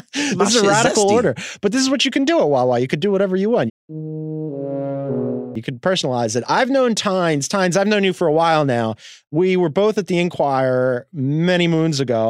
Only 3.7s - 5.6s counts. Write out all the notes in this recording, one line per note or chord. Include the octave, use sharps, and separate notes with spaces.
D#3
C#3
B2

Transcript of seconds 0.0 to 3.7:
this My is a radical zesty. order. But this is what you can do at Wawa. You could do whatever you want.